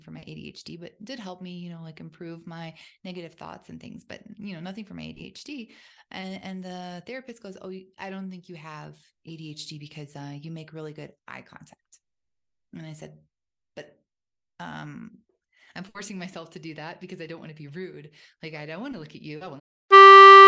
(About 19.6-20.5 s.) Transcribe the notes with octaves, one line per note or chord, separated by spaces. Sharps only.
G4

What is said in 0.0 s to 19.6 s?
for my ADHD, but did help me, you know, like improve my negative thoughts and things, but, you know, nothing for my ADHD. And, and the therapist goes, Oh, I don't think you have ADHD because uh, you make really good eye contact. And I said, But um, I'm forcing myself to do that because I don't want to be rude. Like, I don't want to look at you. I want